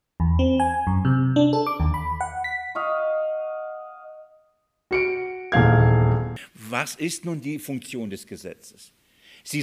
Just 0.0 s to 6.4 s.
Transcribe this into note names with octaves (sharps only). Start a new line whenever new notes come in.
E2
C4
G#5
F#2
C3
D4
A4
D6
D#2
B5
F#5
B6
D#5 F5 F#5 C#6
F#4 C#7 D7
D#1 E2 F5 G#6